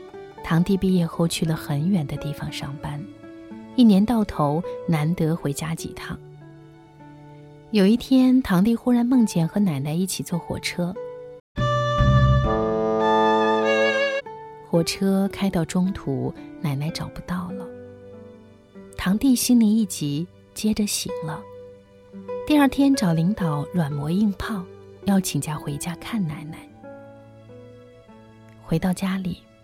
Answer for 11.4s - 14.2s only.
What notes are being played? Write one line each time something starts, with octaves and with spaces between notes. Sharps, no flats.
B2 D5
C2 A#2
A2 F3
A5
C#5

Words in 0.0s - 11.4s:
堂弟毕业后去了很远的地方上班，一年到头难得回家几趟。有一天，堂弟忽然梦见和奶奶一起坐火车，